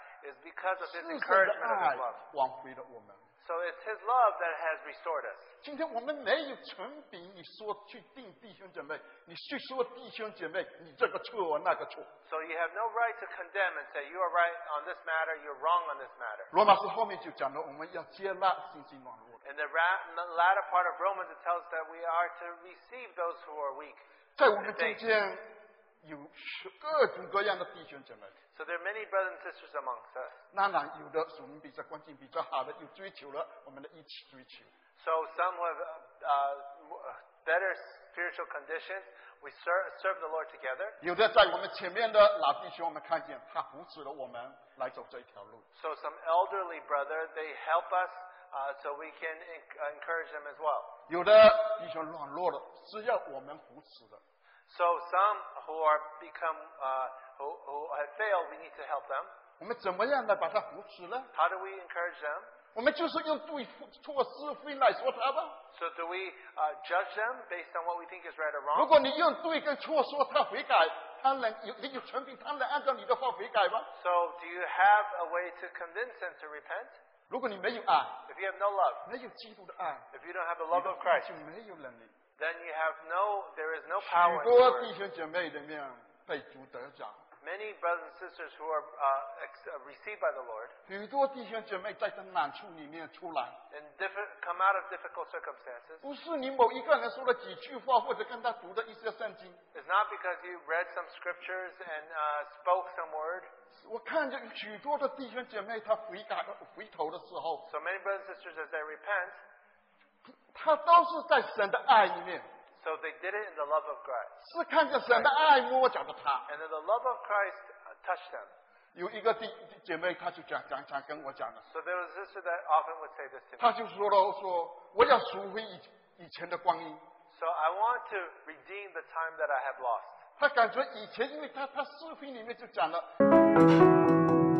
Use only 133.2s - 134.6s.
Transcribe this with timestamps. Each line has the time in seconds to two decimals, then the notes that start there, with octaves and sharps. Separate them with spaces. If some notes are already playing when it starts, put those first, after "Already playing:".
Already playing: G#3 C#4
133.32 E4
133.56 E3
133.80 F#4
134.04 E3
134.28 E3